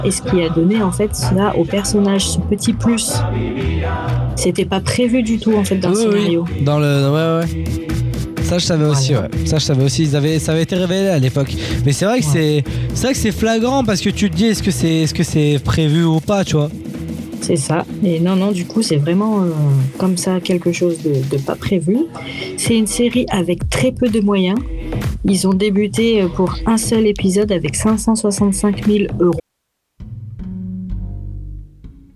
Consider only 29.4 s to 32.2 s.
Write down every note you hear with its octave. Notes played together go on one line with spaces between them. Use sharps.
G#2 B2
G#1 F#3
G1 D#4
C#4